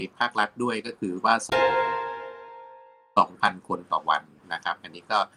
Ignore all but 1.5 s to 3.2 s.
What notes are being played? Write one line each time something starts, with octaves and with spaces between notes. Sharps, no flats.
A#4 C5 G#5 A5